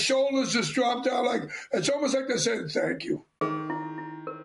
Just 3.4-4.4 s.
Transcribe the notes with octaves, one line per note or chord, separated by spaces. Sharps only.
D#3 G#4
E4
E4
A#4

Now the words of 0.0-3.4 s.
shoulders just drop down. Like it's almost like they're saying, "Thank you,